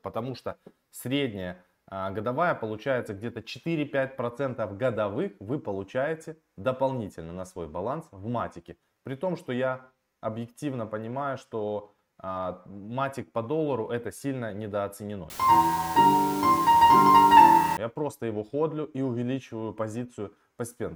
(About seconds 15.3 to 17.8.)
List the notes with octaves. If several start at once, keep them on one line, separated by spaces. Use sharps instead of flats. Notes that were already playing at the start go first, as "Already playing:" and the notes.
C6
E2 A#5
D3 G3 A#5
E2 C6
A#5
A#5
D3 G3 C6
C6
A#5
A#5
E2 A5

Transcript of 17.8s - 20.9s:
Я просто его ходлю и увеличиваю позицию постепенно.